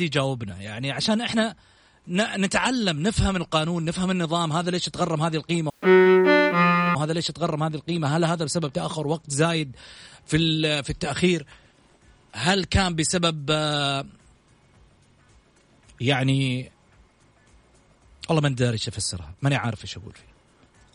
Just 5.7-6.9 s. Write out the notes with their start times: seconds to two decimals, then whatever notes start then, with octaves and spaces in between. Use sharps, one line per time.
5.84 F#3
6.26 D4
6.54 F3